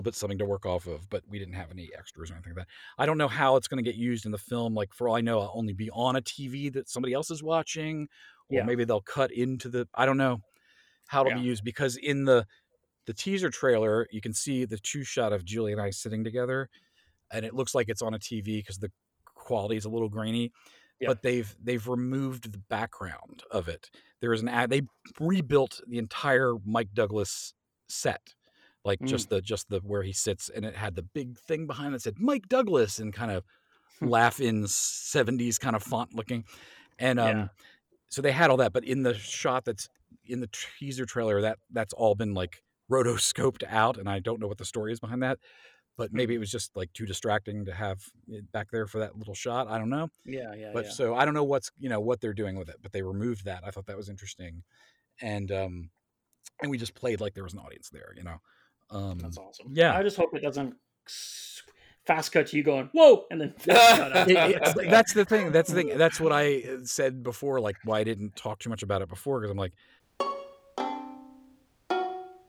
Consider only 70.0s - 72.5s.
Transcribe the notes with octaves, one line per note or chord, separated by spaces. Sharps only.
C#5
C4 D4
F4 F#4